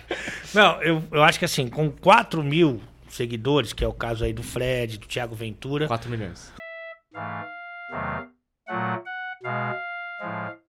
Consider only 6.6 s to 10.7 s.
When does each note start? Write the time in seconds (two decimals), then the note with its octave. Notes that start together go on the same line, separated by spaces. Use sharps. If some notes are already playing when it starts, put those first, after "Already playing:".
Already playing: E5
7.14 G#2 E3 A3 F5
7.90 E2 C3 D#3 F#3 A3
8.67 A#2 F#3 A3 F#5
9.06 F#5
9.43 B2 G#3 F5
10.20 A2 F3 G#3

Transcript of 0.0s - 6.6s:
Não, eu, eu acho que assim, com 4 mil seguidores, que é o caso aí do Fred, do Thiago Ventura, 4 milhões.